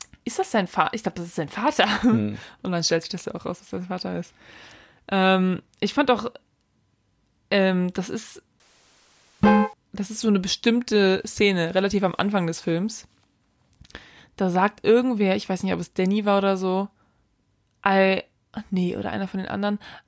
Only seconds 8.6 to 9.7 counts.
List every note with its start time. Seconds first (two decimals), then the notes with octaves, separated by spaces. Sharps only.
9.43 G#3 A4 C5 G#5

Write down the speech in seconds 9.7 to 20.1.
das ist so eine bestimmte Szene, relativ am Anfang des Films. Da sagt irgendwer, ich weiß nicht, ob es Danny war oder so, I, nee, oder einer von den anderen,